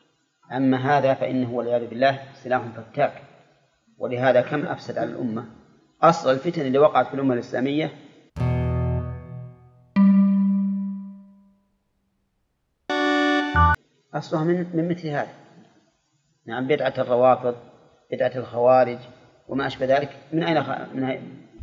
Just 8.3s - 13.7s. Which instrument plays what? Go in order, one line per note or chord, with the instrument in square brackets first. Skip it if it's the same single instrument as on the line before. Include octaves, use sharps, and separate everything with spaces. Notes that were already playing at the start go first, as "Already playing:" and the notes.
[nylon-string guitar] E2 B2
[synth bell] G3
[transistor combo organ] D4 F#4
[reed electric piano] E2 F#6 [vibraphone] A5 D6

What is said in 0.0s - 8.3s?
أما هذا فإنه والعياذ بالله سلاح فتاك. ولهذا كم أفسد على الأمة؟ أصل الفتن اللي وقعت في الأمة الإسلامية